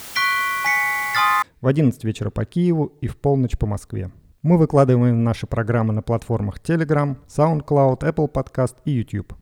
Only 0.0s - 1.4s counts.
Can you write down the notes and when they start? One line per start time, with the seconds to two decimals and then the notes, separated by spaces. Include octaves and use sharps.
0.15 C#6 F#6 B6 D7 G7
0.65 G#5 B6 C#7
1.14 G#5 C6 D#6 F6 A6 C7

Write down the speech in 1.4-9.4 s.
в 11 вечера по Киеву и в полночь по Москве. Мы выкладываем наши программы на платформах Telegram, SoundCloud, Apple Podcast и YouTube.